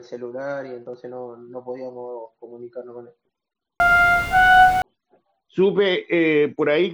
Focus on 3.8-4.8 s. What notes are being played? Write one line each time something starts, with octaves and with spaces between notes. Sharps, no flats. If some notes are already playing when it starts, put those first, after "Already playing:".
Already playing: F5
F#5